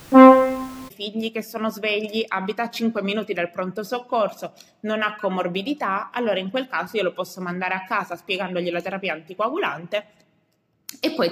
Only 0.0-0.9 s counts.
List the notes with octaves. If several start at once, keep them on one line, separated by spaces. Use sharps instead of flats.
C4